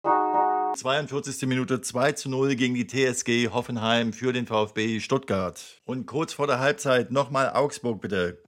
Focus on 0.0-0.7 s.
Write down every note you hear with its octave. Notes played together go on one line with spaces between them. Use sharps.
G#3 D#4 F#4
G#3 D#4 F#4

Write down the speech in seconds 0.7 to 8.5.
42. Minute 2 zu 0 gegen die TSG Hoffenheim für den VfB Stuttgart. Und kurz vor der Halbzeit nochmal Augsburg bitte.